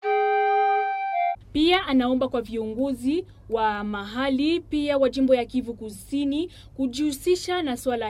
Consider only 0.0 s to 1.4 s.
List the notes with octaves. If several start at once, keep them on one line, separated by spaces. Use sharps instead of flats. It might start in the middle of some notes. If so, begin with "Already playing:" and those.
G#4 G5
F5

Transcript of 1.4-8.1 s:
Pia anaomba kwa viongozi wa mahali pia wa jimbo ya Kivu Kusini kujihusisha na swala